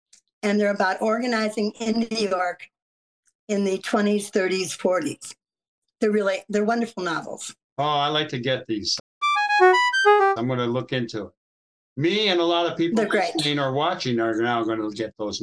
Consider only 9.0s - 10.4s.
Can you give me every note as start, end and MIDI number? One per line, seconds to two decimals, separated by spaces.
9.22 9.35 86
9.36 9.46 80
9.48 9.59 80
9.61 9.71 66
9.73 9.88 83
9.93 10.04 91
10.06 10.19 68
10.19 10.31 67